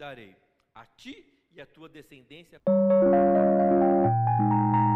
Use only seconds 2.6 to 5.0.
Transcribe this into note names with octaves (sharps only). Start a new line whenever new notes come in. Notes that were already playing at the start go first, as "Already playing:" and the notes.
G3 C#5
C#5
C#4 F4
F5
G3 D#5
F5
C#4 F4
G5
A#2 G5
G#5
G#3 D#4
A#5
A#2 A#5